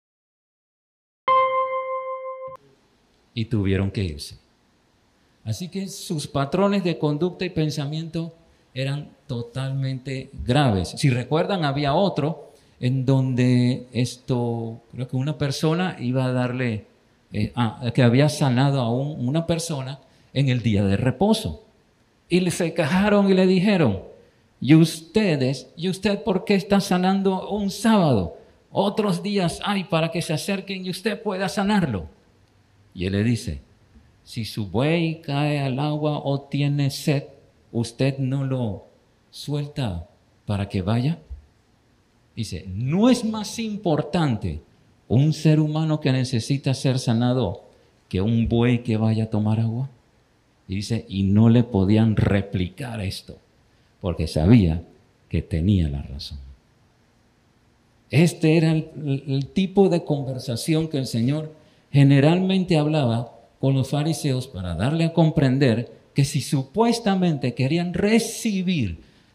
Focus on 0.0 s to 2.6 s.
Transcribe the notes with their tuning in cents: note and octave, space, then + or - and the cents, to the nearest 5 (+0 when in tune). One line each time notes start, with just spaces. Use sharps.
C5 +0 C6 +0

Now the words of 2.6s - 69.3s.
Y tuvieron que irse. Así que sus patrones de conducta y pensamiento eran totalmente graves. Si recuerdan, había otro en donde esto, creo que una persona iba a darle, eh, ah, que había sanado a una persona en el día de reposo. Y se quejaron y le dijeron, ¿y ustedes, y usted por qué está sanando un sábado? Otros días hay para que se acerquen y usted pueda sanarlo. Y él le dice, si su buey cae al agua o tiene sed, ¿usted no lo suelta para que vaya? Dice, no es más importante un ser humano que necesita ser sanado que un buey que vaya a tomar agua. Y dice, y no le podían replicar esto, porque sabía que tenía la razón. Este era el, el, tipo de conversación que el Señor generalmente hablaba con los fariseos para darle a comprender que si supuestamente querían recibir